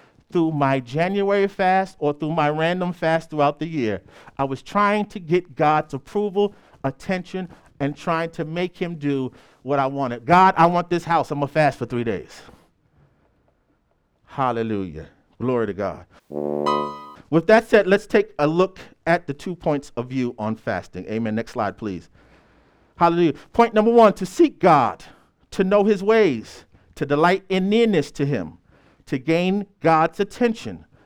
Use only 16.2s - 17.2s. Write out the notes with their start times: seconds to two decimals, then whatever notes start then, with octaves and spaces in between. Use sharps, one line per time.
16.32 D2
16.66 B5 C6 D#6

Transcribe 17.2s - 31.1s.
With that said, let's take a look at the two points of view on fasting. Amen. Next slide, please. Hallelujah. Point number one to seek God, to know His ways, to delight in nearness to Him, to gain God's attention,